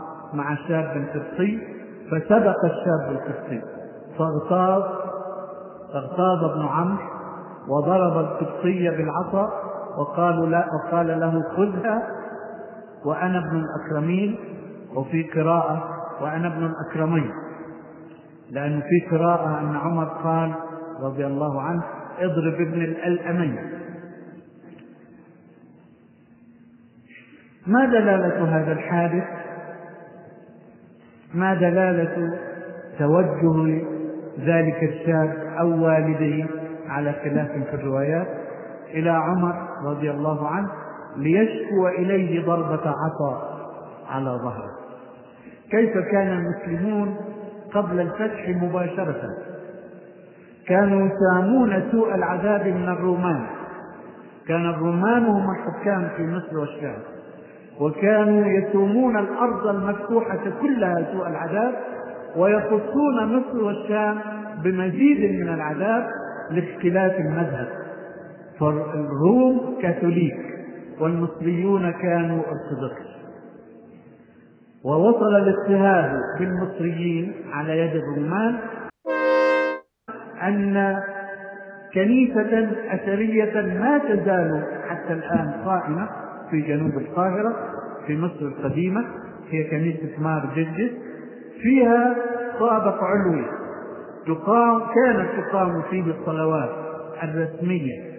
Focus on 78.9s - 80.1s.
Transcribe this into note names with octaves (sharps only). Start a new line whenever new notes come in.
A#3 D#4 G4 C5